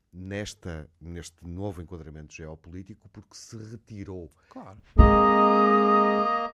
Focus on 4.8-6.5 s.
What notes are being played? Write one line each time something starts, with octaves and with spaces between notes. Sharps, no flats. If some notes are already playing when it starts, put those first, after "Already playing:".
G#3 A#3 C4 D#5 A#5 D#6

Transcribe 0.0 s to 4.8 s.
nesta, neste novo enquadramento geopolítico, porque se retirou, Claro.